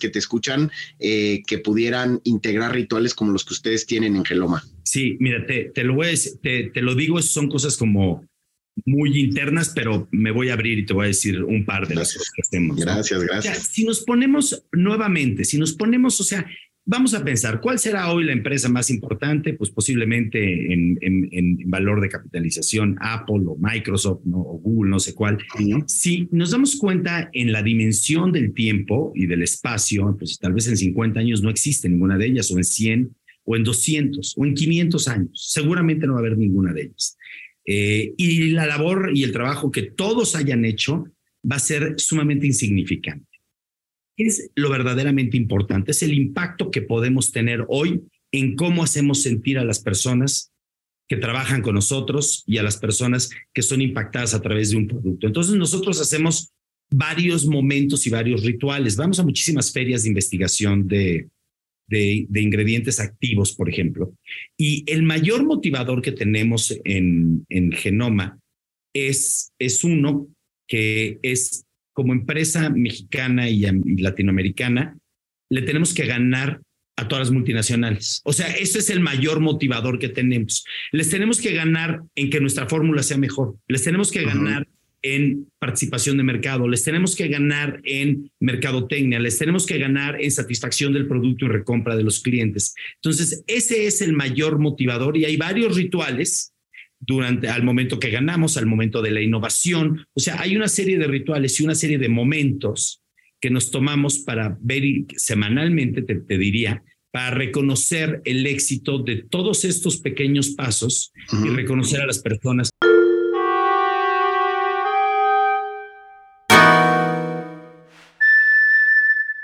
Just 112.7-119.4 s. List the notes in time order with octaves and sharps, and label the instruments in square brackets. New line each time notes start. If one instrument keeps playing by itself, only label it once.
[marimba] F4 A4 A#4
[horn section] F#4 G4
G#4 G5
[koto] E3 B3 D#4 F#4 A#4
[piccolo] A6